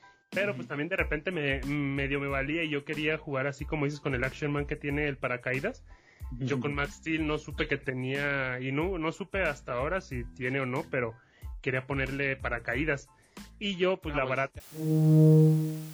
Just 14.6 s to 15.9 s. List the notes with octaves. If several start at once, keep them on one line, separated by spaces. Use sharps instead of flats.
D#3